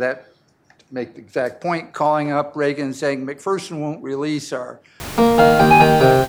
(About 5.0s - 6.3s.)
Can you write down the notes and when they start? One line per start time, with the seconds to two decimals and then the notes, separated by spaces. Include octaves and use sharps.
5.18 A#3
5.38 D#3 F5
5.60 D#2 G5
5.71 G#5
5.80 D#3 G5
6.01 C3 G5